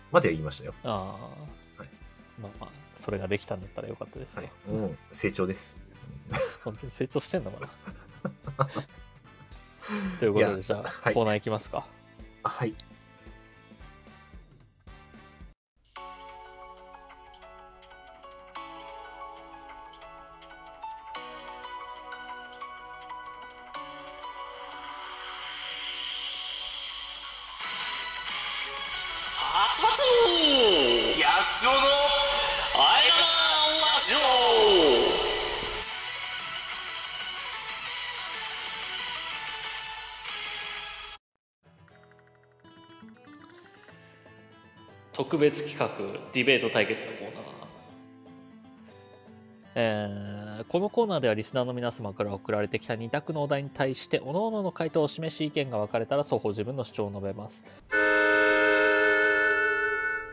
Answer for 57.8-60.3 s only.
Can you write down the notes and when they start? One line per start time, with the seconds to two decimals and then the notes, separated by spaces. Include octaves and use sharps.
57.92 D#4 G#4 A4 C5 F#6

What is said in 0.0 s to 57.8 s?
までは言いましたよ。ああ、はいまあまあ、それができたんだったらよかったですよ。はい。もう、成長です。本当に成長してんのかなということで、じゃあ、はいコーナー行きますか。あはい。特別企画ディベート対決のコーナー、えーこのコーナーではリスナーの皆様から送られてきた2択のお題に対して各々の回答を示し意見が分かれたら双方自分の主張を述べます。